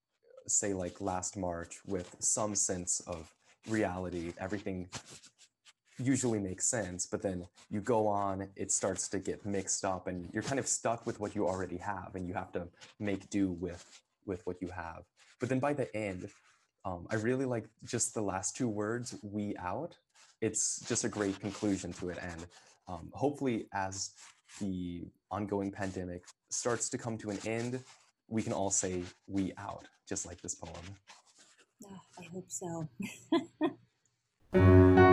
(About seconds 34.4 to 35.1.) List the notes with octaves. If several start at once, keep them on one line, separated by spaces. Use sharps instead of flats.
F#2 F#3
F#4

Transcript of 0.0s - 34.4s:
say, like last March with some sense of reality, everything usually makes sense, but then you go on, it starts to get mixed up and you're kind of stuck with what you already have and you have to make do with with what you have. But then by the end, um, I really like just the last two words, we out. It's just a great conclusion to it. And um, hopefully as the ongoing pandemic starts to come to an end, we can all say we out, just like this poem. Oh, I hope so.